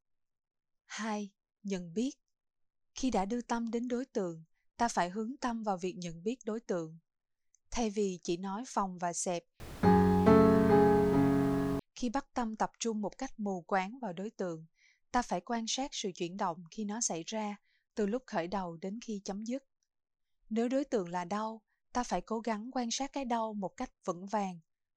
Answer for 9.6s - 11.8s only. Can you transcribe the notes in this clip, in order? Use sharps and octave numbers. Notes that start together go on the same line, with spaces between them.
F#2 G#4
C#3 A3 A4
C#3 G#4
C#3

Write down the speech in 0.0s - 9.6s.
2. Nhận biết Khi đã đưa tâm đến đối tượng, ta phải hướng tâm vào việc nhận biết đối tượng. Thay vì chỉ nói phòng và xẹp